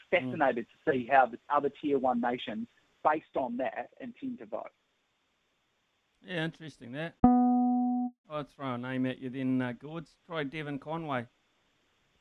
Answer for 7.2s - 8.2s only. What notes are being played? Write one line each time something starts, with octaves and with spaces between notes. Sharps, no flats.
B3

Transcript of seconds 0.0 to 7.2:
fascinated mm. to see how the other tier one nations, based on that, intend to vote. Yeah, interesting that.